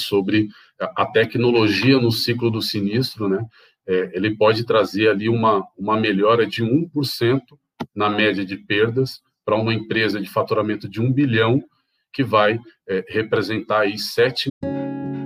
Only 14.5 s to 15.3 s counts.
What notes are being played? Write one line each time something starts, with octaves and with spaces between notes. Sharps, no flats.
C#3 F#3 A3 C#4 D#4
C#3 F#3 A3